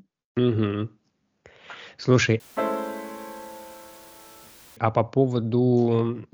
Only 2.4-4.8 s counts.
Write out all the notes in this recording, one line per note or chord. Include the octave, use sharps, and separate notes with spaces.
G#3 A3 C#4 E4 A4 C5